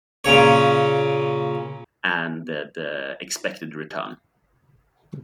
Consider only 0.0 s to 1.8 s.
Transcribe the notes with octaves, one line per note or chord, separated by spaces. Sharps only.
A#2 C#3 C#5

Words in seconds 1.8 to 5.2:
and the, the expected return.